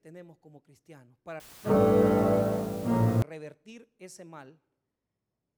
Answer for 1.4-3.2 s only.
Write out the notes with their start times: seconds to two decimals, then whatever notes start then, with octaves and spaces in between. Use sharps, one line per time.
1.65 A1 G2 A3
2.84 A#1 A2 A#3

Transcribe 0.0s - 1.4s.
tenemos como cristianos para